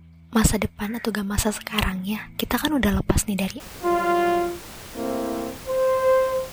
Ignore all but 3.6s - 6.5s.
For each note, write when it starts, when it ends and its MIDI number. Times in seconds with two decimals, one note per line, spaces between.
3.83 4.53 54
3.83 4.53 55
3.83 4.53 65
4.94 5.49 45
4.94 5.49 48
4.94 5.49 58
4.94 5.49 60
4.94 5.49 64
5.68 6.48 72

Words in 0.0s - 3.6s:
masa depan atau gak masa sekarangnya kita kan udah lepas nih dari